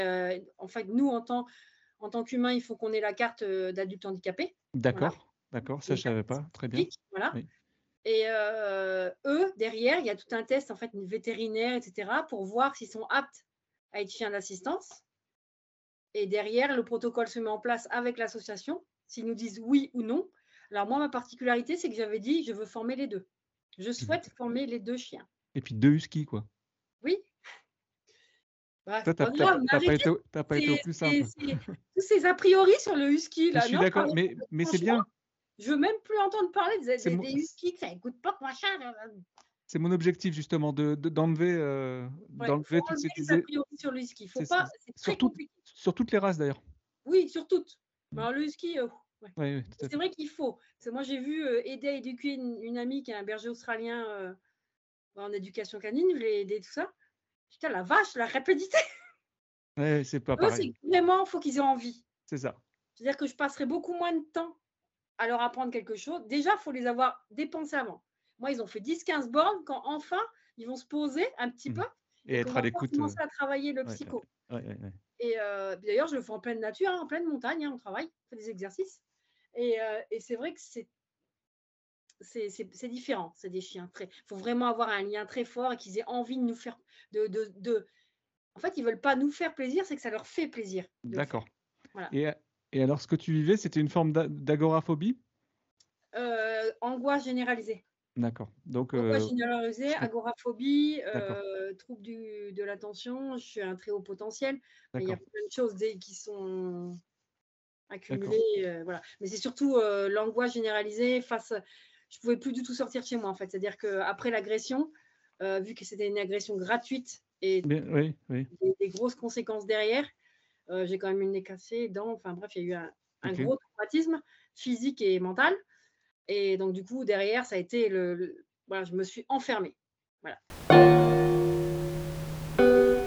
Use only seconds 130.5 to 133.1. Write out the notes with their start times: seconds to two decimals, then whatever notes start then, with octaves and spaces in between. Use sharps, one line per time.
130.70 D#3 A#3 F4 C#5 F#5
132.59 B3 G4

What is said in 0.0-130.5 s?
euh, en fait, nous, en tant, en tant qu'humains, il faut qu'on ait la carte euh, d'adulte handicapé. D'accord. D'accord. Ça, je savais pas. Très bien. physique, Voilà. Oui. Et euh, eux, derrière, il y a tout un test, en fait, une vétérinaire, etc., pour voir s'ils sont aptes à être chiens d'assistance. Et derrière, le protocole se met en place avec l'association, s'ils nous disent oui ou non. Alors, moi, ma particularité, c'est que j'avais dit, je veux former les deux. Je souhaite former les deux chiens. Et puis deux huskies, quoi. Oui. Bah, Toi, t'as pas été, t'as pas été au plus simple. Tous ces a priori sur le husky, Je là. suis non, d'accord, mais, mais c'est bien. Je veux même plus entendre parler des, C'est des, mon- des huskies, que ça écoute pas, machin. C'est mon objectif, justement, de, de- d'enlever, euh, Ouais, toutes ces les a priori sur le husky. Faut pas, compliqué. sur toutes les races, d'ailleurs. Oui, sur toutes. Mm. Alors, le husky, euh, ouais. C'est vrai qu'il faut. Parce que moi, j'ai vu euh, aider à éduquer une, une amie qui est un berger australien en éducation canine. Je l'ai aidé, tout ça. Putain, la vache, la rapidité. Ouais, c'est pas Eux, c'est pareil. vraiment, il faut qu'ils aient envie. C'est ça. C'est-à-dire que je passerai beaucoup moins de temps à leur apprendre quelque chose. Déjà, il faut les avoir dépensés avant. Moi, ils ont fait 10-15 bornes quand enfin, ils vont se poser un petit Mhm. peu Et être à l'écoute. euh, commencer à travailler le ouais, psycho. ouais. Et euh, d'ailleurs, je le fais en pleine nature, hein, en pleine montagne, hein, on travaille, on fait des exercices. Et, euh, et c'est vrai que c'est c'est différent, c'est des chiens. Il faut vraiment avoir un lien très fort et qu'ils aient envie de nous faire. De, de, de- En fait, ils veulent pas nous faire plaisir, c'est que ça leur fait plaisir. D'accord. Voilà. Et, et alors, ce que tu vivais, c'était une forme d'a- d'agoraphobie? Euh, angoisse généralisée. D'accord. Donc, Angoisse euh, généralisée, je- agoraphobie, euh, trouble du, de l'attention, je suis un très haut potentiel. Mais il y a plein de choses qui sont accumulées. voilà. Mais c'est surtout l'angoisse généralisée face. Je ne pouvais plus du tout sortir chez moi, en fait. C'est-à-dire qu'après l'agression, euh, vu que c'était une agression gratuite et Bien, oui, oui. des, des grosses conséquences derrière, euh, j'ai quand même une nez cassée, dents. Enfin bref, il y a eu un, gros traumatisme physique et mental. Et donc, du coup, derrière, ça a été le. le- voilà, je me suis enfermée.